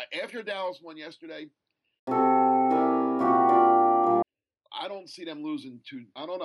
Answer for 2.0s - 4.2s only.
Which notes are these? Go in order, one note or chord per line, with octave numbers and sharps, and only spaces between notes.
C3 F#4 A4
E4 A#4 D5 G#5
A#2 F#4 G4 F#5
D4 F4 D5
A#2 G3